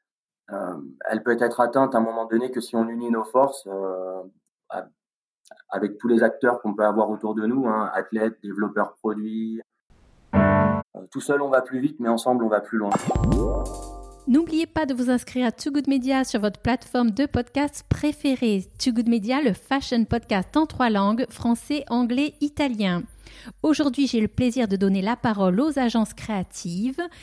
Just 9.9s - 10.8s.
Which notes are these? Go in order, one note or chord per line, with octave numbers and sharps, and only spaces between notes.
G2 D3 A3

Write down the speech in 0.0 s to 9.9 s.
euh, elle peut être atteinte à un moment donné que si on unit nos forces euh, avec tous les acteurs qu'on peut avoir autour de nous, hein, athlètes, développeurs produits.